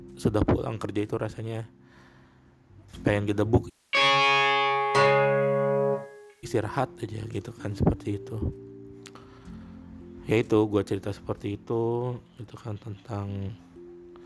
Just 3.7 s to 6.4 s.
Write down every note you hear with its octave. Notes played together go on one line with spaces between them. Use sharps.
G#4 C#5
C#3 G#3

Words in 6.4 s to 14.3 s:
istirahat aja gitu kan seperti itu. Ya itu gue cerita seperti itu itu kan tentang